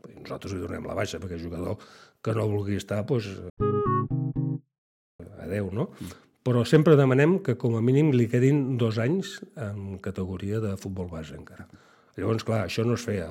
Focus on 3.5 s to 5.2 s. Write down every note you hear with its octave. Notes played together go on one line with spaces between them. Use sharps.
G#2 C3 G#4
G#4
A2 C#3 F#4
C3 D#3
C3 D#3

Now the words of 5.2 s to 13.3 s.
adeu, no? Però sempre demanem que com a mínim li quedin dos anys en categoria de futbol base encara. Llavors, clar, això no es feia.